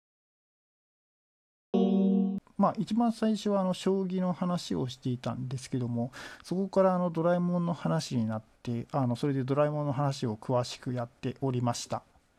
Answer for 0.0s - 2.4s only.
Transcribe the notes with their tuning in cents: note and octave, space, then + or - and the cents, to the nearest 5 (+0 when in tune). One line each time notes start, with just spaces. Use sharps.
G3 -20 A#3 +5 F#4 +0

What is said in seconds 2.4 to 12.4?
まあ、一番最初はあの将棋の話をしていたんですけども、そこからあのドラえもんの話になって、あのそれでドラえもんの話を詳しくやっておりました。